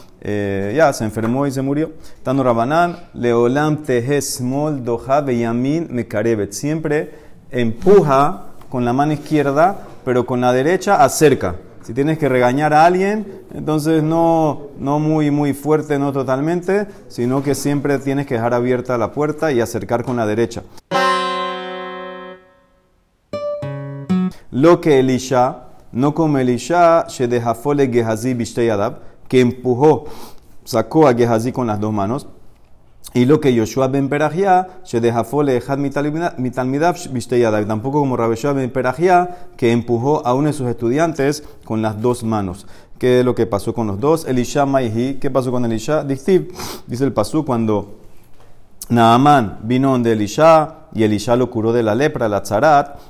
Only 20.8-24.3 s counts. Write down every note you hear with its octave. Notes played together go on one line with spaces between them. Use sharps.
F#3 C4
D5
C#3
F#3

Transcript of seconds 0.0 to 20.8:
eh, ya se enfermó y se murió. Tano Rabanán, Leolam Tejesmol Doha Beyamin Mekarebet. Siempre empuja con la mano izquierda, pero con la derecha acerca. Si tienes que regañar a alguien, entonces no, no muy, muy fuerte, no totalmente, sino que siempre tienes que dejar abierta la puerta y acercar con la derecha.